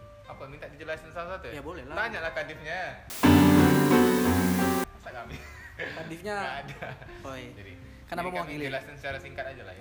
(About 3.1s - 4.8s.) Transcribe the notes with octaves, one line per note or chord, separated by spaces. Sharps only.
F#2 D3 G3 B3 D4
D3 G3 C4 F#4
F#3 B3 F#4 A4 C5
F#2 F#3 C4
F#3 C4 G4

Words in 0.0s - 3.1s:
Apa minta dijelasin salah satu Ya, boleh lah. tanya lah kadifnya.